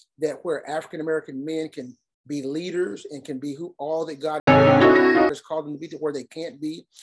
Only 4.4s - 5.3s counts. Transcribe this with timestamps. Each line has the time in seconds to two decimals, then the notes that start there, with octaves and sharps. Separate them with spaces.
4.47 G#2 C3 D#3 A4 C#5 G#5
4.67 C4 D4
4.80 D#4 E4 F#4 A4
4.95 A#6
5.15 D#4 F4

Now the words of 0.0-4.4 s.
that where African American men can be leaders and can be who all that God